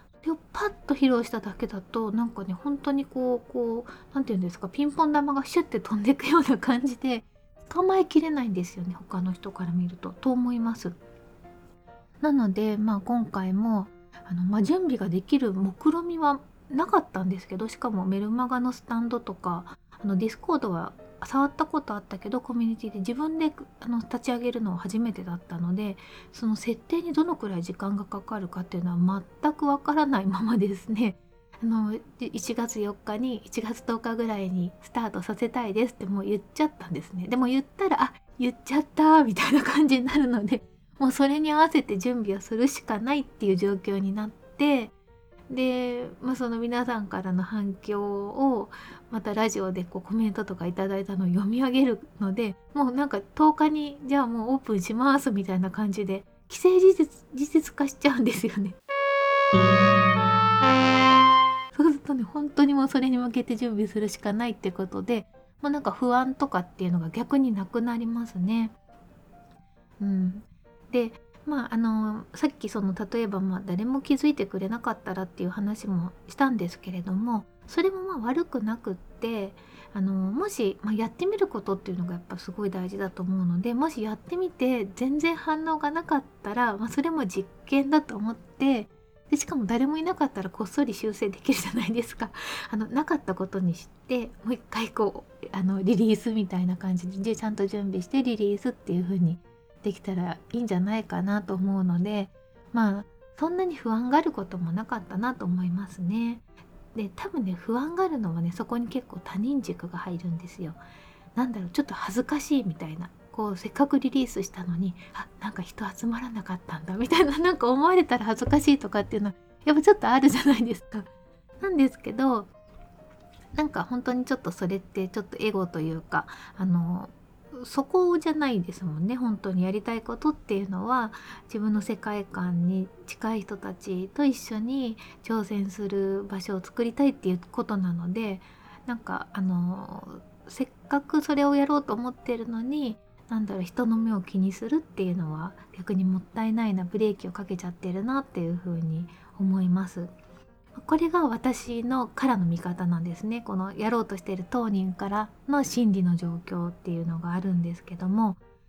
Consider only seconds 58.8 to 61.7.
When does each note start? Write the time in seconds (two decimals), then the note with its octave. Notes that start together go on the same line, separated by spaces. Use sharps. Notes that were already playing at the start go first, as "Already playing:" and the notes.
58.91 C#5
59.53 A2 F#3 G3 D#5
60.16 A4
60.62 C4
60.96 C6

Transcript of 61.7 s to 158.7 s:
そうするとね本当にもうそれに向けて準備するしかないってことでもうなんか不安とかっていうのが逆になくなりますね。うん、でまああのさっきその例えばまあ誰も気づいてくれなかったらっていう話もしたんですけれどもそれもまあ悪くなくってあのもし、まあ、やってみることっていうのがやっぱすごい大事だと思うのでもしやってみて全然反応がなかったら、まあ、それも実験だと思ってでしかも誰もいなかったらこっそり修正できるじゃないですか。あのなかったことにしてもう一回こうあのリリースみたいな感じでちゃんと準備してリリースっていう風にできたらいいんじゃないかなと思うのでまあそんなに不安があることもなかったなと思いますね。で多分ね不安があるのはねそこに結構他人軸が入るんですよ。なんだろうちょっと恥ずかしいみたいなこうせっかくリリースしたのにあなんか人集まらなかったんだみたいななんか思われたら恥ずかしいとかっていうのはやっぱちょっとあるじゃないですか。なんですけどなんか本当にちょっとそれってちょっとエゴというかあのそこじゃないですもんね本当にやりたいことっていうのは自分の世界観に近い人たちと一緒に挑戦する場所を作りたいっていうことなのでなんかあのせっかくそれをやろうと思ってるのになんだろう人の目を気にするっていうのは逆にもったいないなブレーキをかけちゃってるなっていうふうに思います。これが私のからの見方なんですねこのやろうとしている当人からの心理の状況っていうのがあるんですけども